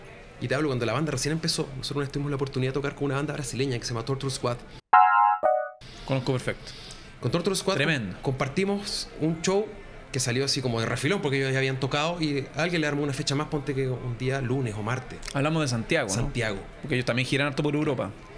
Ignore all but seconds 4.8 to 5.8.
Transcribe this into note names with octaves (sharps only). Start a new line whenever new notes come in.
F#5 G#5 A#5 C6 E6 F6
D5 D#5 F#5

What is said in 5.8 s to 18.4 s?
Conozco perfecto. Con Torture Squad Tremendo. com- compartimos un show que salió así como de refilón porque ellos ya habían tocado y alguien le armó una fecha más, ponte que un día lunes o martes. Hablamos de Santiago, ¿no? Santiago. Porque ellos también giran harto por Europa.